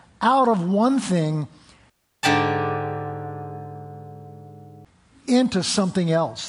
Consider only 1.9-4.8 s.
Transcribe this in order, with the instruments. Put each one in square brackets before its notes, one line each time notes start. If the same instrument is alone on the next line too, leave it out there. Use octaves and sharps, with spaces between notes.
[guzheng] G#2 D3 G4 D5 A5